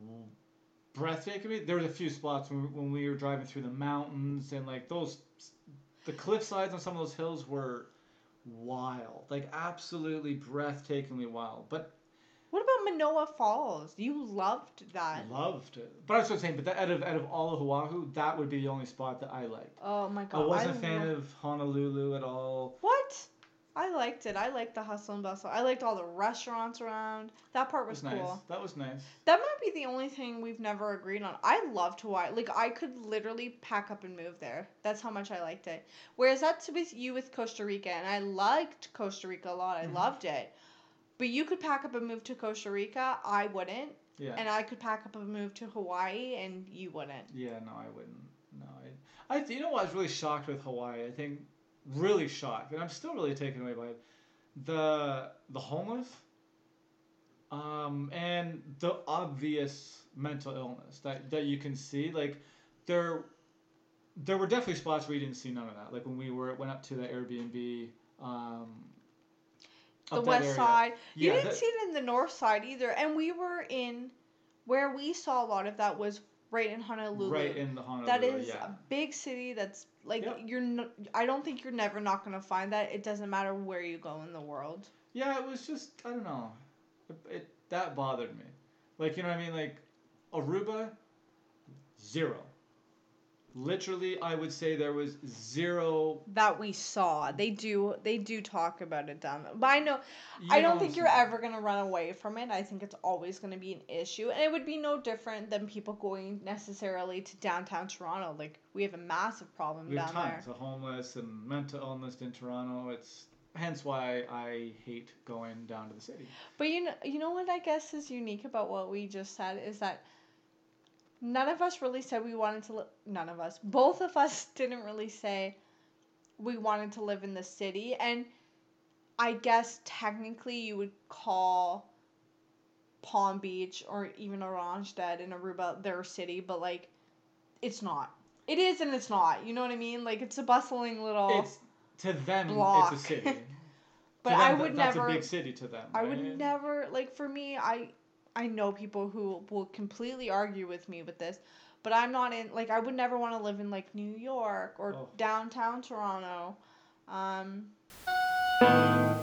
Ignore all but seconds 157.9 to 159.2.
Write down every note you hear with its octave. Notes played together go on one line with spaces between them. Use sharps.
F#5
A2 D#3 B3